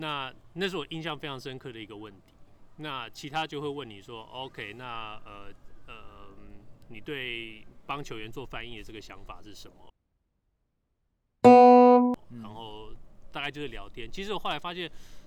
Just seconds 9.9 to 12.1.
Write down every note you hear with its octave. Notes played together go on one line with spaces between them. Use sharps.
B3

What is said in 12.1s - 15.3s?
嗯、然后大概就是聊天。其实我后来发现，